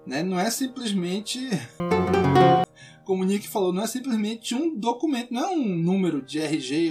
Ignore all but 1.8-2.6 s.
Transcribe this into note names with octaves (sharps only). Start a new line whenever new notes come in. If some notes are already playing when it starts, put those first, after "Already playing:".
Already playing: F3
F#2 A4
F#2
G4
C#3
F#4
F3